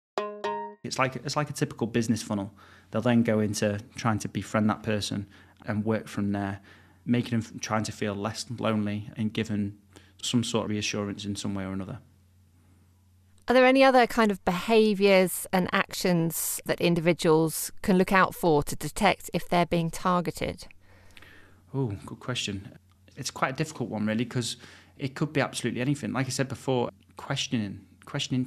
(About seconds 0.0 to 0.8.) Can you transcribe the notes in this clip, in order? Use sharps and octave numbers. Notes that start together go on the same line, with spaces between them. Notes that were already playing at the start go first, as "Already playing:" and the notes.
G#3
G#3 A#5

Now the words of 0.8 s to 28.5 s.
It's like it's like a typical business funnel. They'll then go into trying to befriend that person and work from there, making them trying to feel less lonely and given some sort of reassurance in some way or another. Are there any other kind of behaviours and actions that individuals can look out for to detect if they're being targeted? Oh, good question. It's quite a difficult one, really, because it could be absolutely anything. Like I said before, questioning, questioning